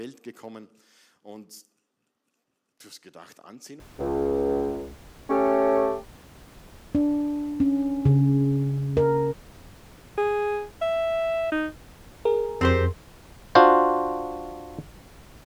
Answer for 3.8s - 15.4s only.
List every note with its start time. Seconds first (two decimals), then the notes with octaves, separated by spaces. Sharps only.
3.99 C#2
5.29 A3 C#4 G4 A4
6.95 D4
7.60 C#4
8.05 C#3
8.97 A#4
10.17 G#4
10.82 E5
11.52 D#4
12.25 G#4 A#4
12.61 F2 C4 G4 C5
13.55 D4 F4 F#4 C5